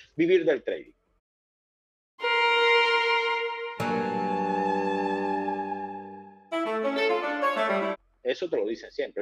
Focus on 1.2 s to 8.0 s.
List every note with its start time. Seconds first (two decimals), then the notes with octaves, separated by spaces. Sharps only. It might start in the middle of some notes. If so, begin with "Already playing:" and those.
2.22 A#4 C6
3.80 G2 F#3 A#3 G#5 A5
6.52 E4
6.65 A3
6.83 C#4
6.96 A4
7.09 F4
7.22 D4
7.43 C#5
7.56 A3
7.69 G3
7.82 E4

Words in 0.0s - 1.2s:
vivir del trading.